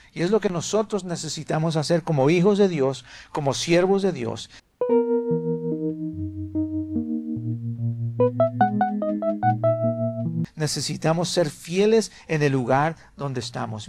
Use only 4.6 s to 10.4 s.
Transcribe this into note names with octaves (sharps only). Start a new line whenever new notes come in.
B4
B3 A#4
E3
D#4
F#2
D#4
A#3
A#2
A#2
B3 B4
E5
G#3 F#5
F#5
D#4 D#5
E5
A#2 F#5
E5
A#3
E3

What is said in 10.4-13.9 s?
Necesitamos ser fieles en el lugar donde estamos.